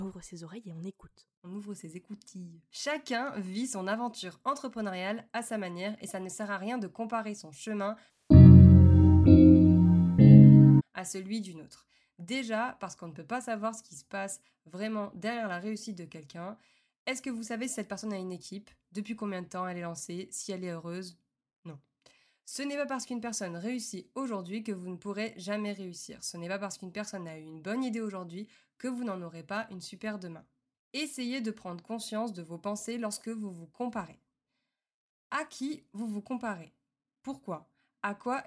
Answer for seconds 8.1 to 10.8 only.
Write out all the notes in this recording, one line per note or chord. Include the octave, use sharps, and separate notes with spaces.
F2 C3 F#3 C4 D#4
F#2 F3 C4 D#4
C#3 G#3 C4 D#4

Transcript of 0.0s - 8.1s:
ouvre ses oreilles et on écoute. On ouvre ses écoutilles. Chacun vit son aventure entrepreneuriale à sa manière et ça ne sert à rien de comparer son chemin